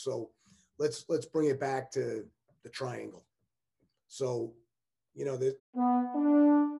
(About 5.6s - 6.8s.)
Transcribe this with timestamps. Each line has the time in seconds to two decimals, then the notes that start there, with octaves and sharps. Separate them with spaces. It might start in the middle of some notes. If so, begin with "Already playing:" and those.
5.76 B3
6.16 D4